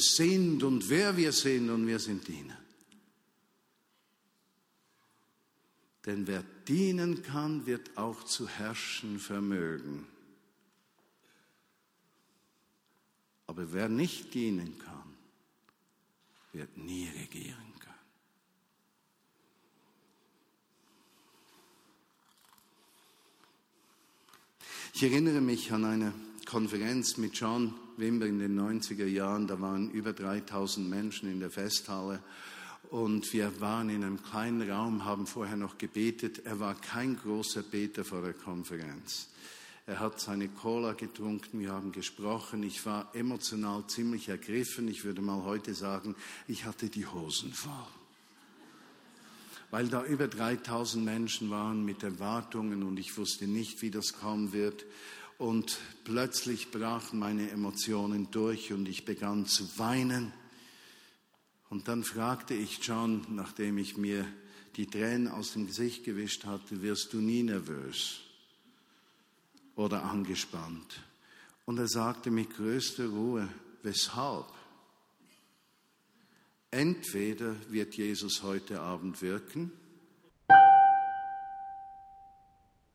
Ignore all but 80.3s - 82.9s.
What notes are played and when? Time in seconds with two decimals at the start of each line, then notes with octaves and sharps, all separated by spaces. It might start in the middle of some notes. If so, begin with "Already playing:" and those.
80.50 G5 F#6